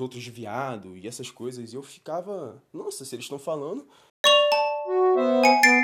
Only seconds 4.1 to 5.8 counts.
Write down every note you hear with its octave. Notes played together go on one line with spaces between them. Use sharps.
D5 C#6 F7
A5
F#4
B3 C5 E5
G#5 C#7
B3 A6 C7 D7